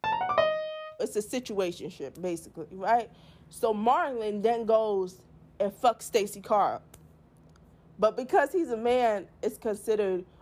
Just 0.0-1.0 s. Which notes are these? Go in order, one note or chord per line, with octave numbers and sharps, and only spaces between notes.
A5
A#5
F#5
D6
D#5